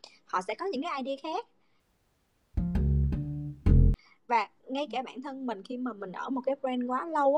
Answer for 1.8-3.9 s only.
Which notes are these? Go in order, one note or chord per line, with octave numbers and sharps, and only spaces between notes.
F3
C#2 F#2
D3
E1 C3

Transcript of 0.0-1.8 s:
Họ sẽ có những cái idea khác.